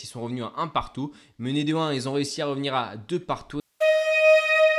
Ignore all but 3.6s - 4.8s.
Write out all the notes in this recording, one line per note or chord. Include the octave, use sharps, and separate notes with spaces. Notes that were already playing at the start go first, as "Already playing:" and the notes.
D#5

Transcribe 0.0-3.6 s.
Ils sont revenus à 1 partout. Menés de 1, ils ont réussi à revenir à 2 partout.